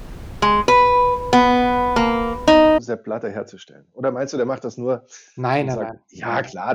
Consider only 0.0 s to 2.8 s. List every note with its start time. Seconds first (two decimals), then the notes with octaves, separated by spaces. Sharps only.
0.42 G#3
0.68 B4
1.33 B3
1.96 A#3
2.48 D#4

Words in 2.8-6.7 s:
Sepp Blatter herzustellen? Oder meinst du, der macht das nur? Nein, nein, sagt, nein. Ja, klar,